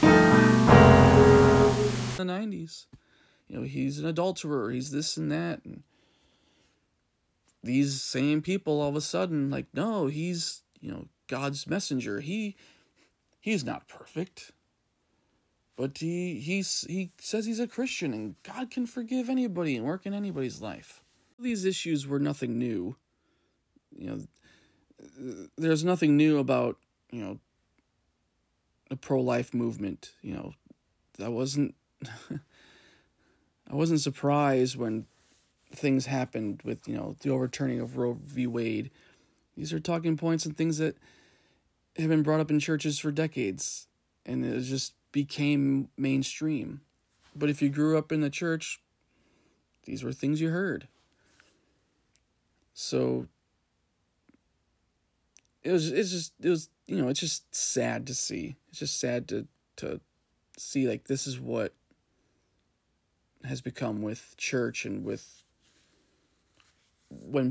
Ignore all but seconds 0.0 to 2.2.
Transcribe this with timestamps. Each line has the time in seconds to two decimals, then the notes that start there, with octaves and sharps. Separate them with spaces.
0.03 D2 G2 F3 D#4 A4
0.30 B2 G3 A3
0.67 F1 C2 G#3
1.15 G#4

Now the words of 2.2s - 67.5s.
the 90s. You know, he's an adulterer, he's this and that. And these same people all of a sudden like no he's you know god's messenger he he's not perfect but he he's he says he's a christian and god can forgive anybody and work in anybody's life these issues were nothing new you know there's nothing new about you know the pro-life movement you know i wasn't i wasn't surprised when things happened with you know the overturning of Roe v. Wade. These are talking points and things that have been brought up in churches for decades, and it just became mainstream. But if you grew up in the church, these were things you heard. So it was it's just it was you know it's just sad to see. It's just sad to to see like this is what has become with church and with when